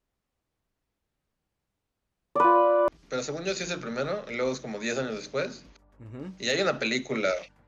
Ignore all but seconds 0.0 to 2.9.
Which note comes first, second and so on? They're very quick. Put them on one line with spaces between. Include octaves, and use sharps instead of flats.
D5 B4 F4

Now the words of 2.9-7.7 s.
pero según yo sí es el primero, y luego es como 10 años después, y hay una película